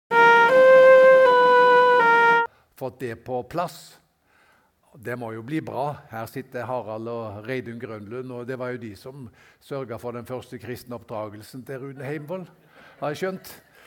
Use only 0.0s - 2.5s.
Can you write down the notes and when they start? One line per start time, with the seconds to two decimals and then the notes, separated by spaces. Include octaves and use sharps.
0.14 A#4
0.52 C5
1.26 B4
2.00 A#4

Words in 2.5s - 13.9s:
fått det på plass. Det må jo bli bra. Her sitter Harald og Reidun Grønlund, og det var jo de som sørga for den første kristne oppdragelsen til Rune Heimvoll, har jeg skjønt.